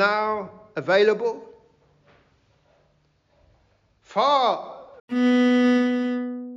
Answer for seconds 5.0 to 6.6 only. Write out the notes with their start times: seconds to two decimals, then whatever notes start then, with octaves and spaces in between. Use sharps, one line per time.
5.12 B3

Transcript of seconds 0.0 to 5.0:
now available, far